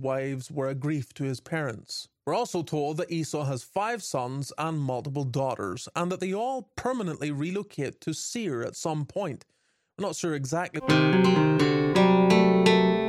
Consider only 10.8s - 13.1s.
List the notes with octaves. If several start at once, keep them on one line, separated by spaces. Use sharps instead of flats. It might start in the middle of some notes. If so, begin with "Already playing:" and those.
Already playing: C4
C3 D#3
F#3
C4
D#3
D3 F#4
F#3 G3
A3
A3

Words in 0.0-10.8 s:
wives were a grief to his parents. We're also told that Esau has five sons and multiple daughters, and that they all permanently relocate to Seir at some point. We're not sure exactly